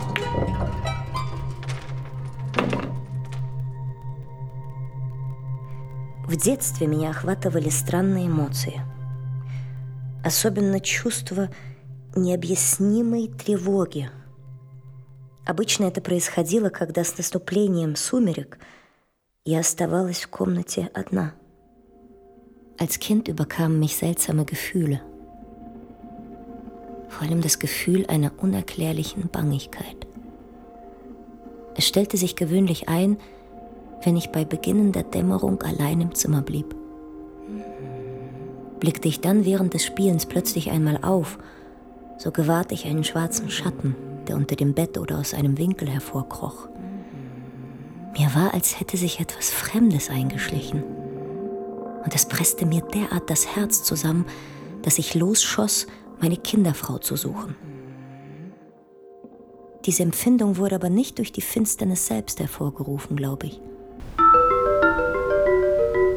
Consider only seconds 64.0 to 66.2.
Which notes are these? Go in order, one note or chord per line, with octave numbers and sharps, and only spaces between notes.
E4 E6
B4
G4
D5
E4 F6
B4
G4
D5
F#4
D5
A#4
F#4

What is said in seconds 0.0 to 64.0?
В детстве меня охватывали странные эмоции. Особенно чувство необъяснимой тревоги. Обычно это происходило, когда с наступлением сумерек я оставалась в комнате одна– Als Kind überkamen mich seltsame Gefühle. Vor allem das Gefühl einer unerklärlichen Bangigkeit. Es stellte sich gewöhnlich ein, wenn ich bei beginnender Dämmerung allein im Zimmer blieb. Blickte ich dann während des Spielens plötzlich einmal auf, so gewahrte ich einen schwarzen Schatten, der unter dem Bett oder aus einem Winkel hervorkroch. Mir war, als hätte sich etwas Fremdes eingeschlichen und es presste mir derart das Herz zusammen, dass ich losschoss, meine Kinderfrau zu suchen. Diese Empfindung wurde aber nicht durch die Finsternis selbst hervorgerufen, glaube ich,